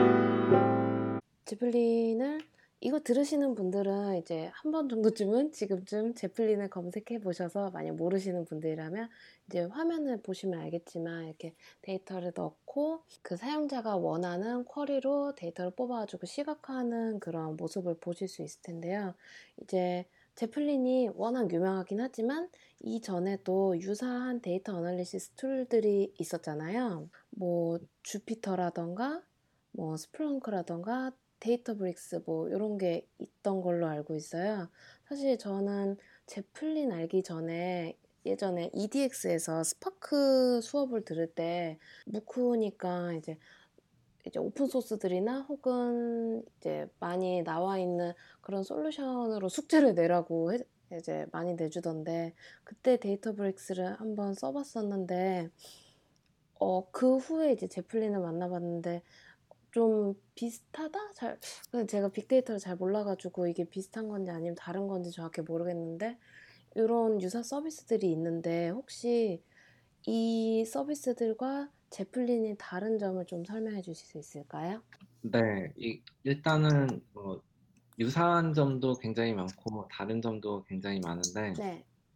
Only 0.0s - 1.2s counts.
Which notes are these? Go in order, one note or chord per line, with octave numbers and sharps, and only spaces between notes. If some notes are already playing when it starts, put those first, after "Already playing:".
Already playing: A2 G3 B3 F#4
A2 G3 C4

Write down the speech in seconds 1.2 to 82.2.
Zeppelin을 이거 들으시는 분들은 이제 한 번 정도쯤은 지금쯤 Zeppelin을 검색해 보셔서 만약 모르시는 분들이라면 이제 화면을 보시면 알겠지만 이렇게 데이터를 넣고 그 사용자가 원하는 query로 데이터를 뽑아가지고 시각화하는 그런 모습을 보실 수 있을 텐데요. 이제 Zeppelin이 워낙 유명하긴 하지만 이전에도 유사한 data analysis tool들이 있었잖아요. 뭐 Jupyter라던가 뭐 Splunk라던가 Databricks 뭐 이런 게 있던 걸로 알고 있어요. 사실 저는 제플린 알기 전에 예전에 edX에서 Spark 수업을 들을 때 MOOC니까 이제 이제 open source들이나 혹은 이제 많이 나와 있는 그런 solution으로 숙제를 내라고 해, 이제 많이 내주던데 그때 Databricks를 한번 써봤었는데 어 그 후에 이제 Zeppelin을 만나봤는데 좀 비슷하다? 잘, 근데 제가 빅데이터를 잘 몰라가지고 이게 비슷한 건지 아니면 다른 건지 정확히 모르겠는데, 이런 유사 서비스들이 있는데, 혹시 이 서비스들과 Zeppelin이 다른 점을 좀 설명해 주실 수 있을까요? 네, 이, 일단은 뭐 유사한 점도 굉장히 많고 다른 점도 굉장히 많은데 네,